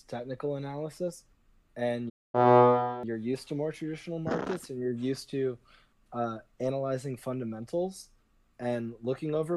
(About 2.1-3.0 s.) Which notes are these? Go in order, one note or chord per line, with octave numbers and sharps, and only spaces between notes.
B2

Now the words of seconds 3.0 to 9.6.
you're used to more traditional markets, and you're used to uh, analyzing fundamentals and looking over